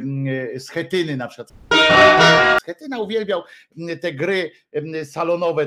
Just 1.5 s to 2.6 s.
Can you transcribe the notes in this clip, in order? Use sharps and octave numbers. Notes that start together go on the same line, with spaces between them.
D#4 A#4
F#2 B2
E3 A#3 A#4
B2 A#3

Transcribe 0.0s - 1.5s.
Schetyny na przykład.